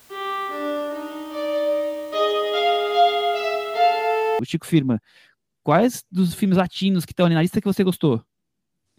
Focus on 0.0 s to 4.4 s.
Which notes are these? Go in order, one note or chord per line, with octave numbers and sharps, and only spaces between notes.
G4
D4
D#4
D5
G#4 D#5
F5
F5
E5
A4 F5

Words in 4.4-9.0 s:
o Chico Firma, quais dos filmes latinos que estão ali na lista que você gostou?